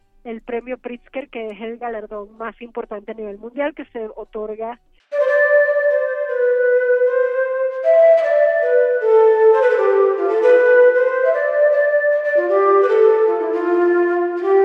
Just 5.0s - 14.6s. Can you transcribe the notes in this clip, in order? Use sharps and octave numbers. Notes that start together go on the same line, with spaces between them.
D5
C5
D5
C5
B4
C5
E5
E5
D5
B4
A4
C5
B4
A4
G4
F4
A4
B4
C5
E5
D5
D5
D5
D5
F4
G4
B4
A4
F4
E4
F4
F4
G4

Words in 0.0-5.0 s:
el premio Pritzker, que es el galardón más importante a nivel mundial que se otorga